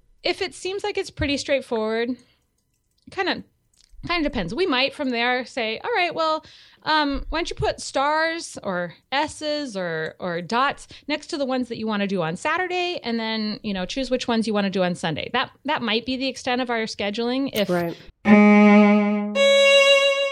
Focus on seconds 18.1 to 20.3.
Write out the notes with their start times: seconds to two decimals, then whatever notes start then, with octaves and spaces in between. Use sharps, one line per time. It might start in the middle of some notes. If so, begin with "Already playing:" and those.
18.25 G#3
19.36 C#5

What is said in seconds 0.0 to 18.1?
if it seems like it's pretty straightforward, kind of, kind of depends. We might from there say, all right, well, um, why don't you put stars or S's or, or dots next to the ones that you want to do on Saturday and then, you know, choose which ones you want to do on Sunday. That, that might be the extent of our scheduling. If, Right.